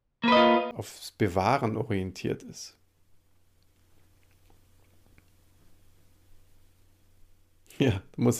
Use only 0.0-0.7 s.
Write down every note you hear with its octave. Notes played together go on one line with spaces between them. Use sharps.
A#3 F4 B4 D#5